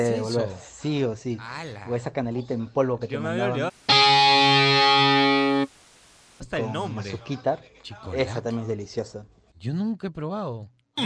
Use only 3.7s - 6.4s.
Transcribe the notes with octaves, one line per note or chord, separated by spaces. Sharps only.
C#4 G#4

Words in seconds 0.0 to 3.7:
debe es devolver, sí o sí. O esa canelita en polvo que Yo te me había mandaban olvidado